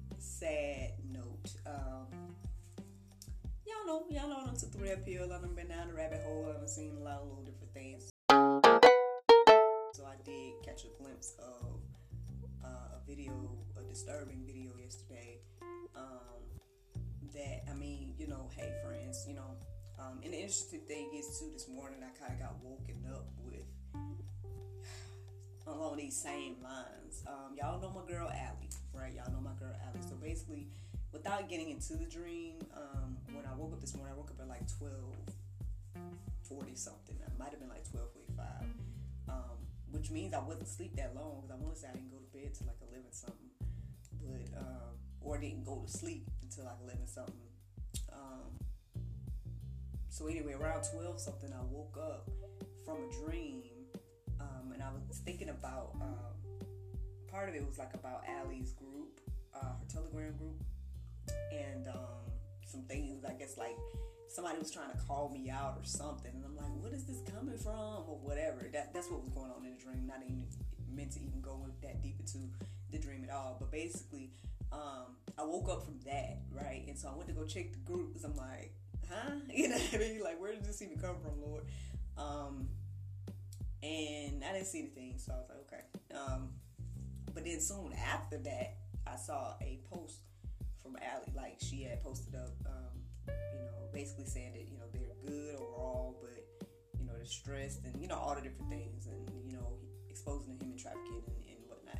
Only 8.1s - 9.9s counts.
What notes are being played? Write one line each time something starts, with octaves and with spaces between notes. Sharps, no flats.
C#3
F3 G#3 A#3
B4 F5 F#5
A#4
A4 E5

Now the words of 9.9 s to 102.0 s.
So I did catch a glimpse of uh, a video, a disturbing video yesterday. Um, that I mean, you know, hey friends, you know, um, and the interesting thing is too, this morning I kind of got woken up with along these same lines. Um, y'all know my girl Allie, right? Y'all know my girl Allie. So basically, without getting into the dream, um, when I woke up this morning, I woke up at like twelve forty something. I might have been like twelve forty five, um, which means I wasn't sleep that long because I want to say I didn't go to bed till like eleven something, but um, or didn't go to sleep until like eleven something. Um, so anyway, around twelve something, I woke up from a dream, um, and I was thinking about. Um, part of it was like about Allie's group, uh, her Telegram group, and um, some things. I guess like somebody was trying to call me out or something, and I'm like, "What is this coming from?" or whatever. That that's what was going on in the dream. Not even meant to even go that deep into the dream at all. But basically, um, I woke up from that, right? And so I went to go check the group because I'm like, huh? You know what I mean? Like, where did this even come from, Lord? Um, and I didn't see anything, so I was like, okay. Um, but then soon after that, I saw a post from Allie. Like, she had posted up, um, basically saying that, you know, they're good overall, but, you know, they're stressed and, you know, all the different things and, you know, exposing the human trafficking and, and whatnot